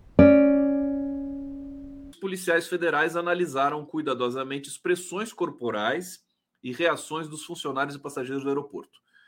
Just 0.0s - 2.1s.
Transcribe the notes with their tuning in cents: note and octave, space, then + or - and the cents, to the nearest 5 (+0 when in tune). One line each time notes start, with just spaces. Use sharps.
C#4 +0 D5 +0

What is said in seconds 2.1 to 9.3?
policiais federais analisaram cuidadosamente expressões corporais e reações dos funcionários e passageiros do aeroporto.